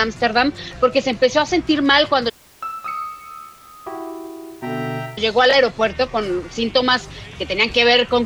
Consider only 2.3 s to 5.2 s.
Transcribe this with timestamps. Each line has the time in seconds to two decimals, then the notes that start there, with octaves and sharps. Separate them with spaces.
2.62 E6
2.84 D#6 E6 C#7
3.86 E4 F#4 G4
4.62 B2 D3 E5 G5 A#5